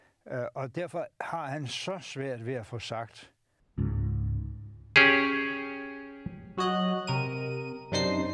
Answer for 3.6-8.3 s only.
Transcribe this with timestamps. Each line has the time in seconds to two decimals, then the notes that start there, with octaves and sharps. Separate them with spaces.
3.78 C#2 G#2
4.96 C#4 G4 G#4
6.57 F#3 F#4 C#5 D#5 F#6
7.07 C3 A#4 D#7
7.91 F#2 C3 D4 D#4 C5 C7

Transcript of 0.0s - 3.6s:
Øh, og derfor har han så svært ved at få sagt,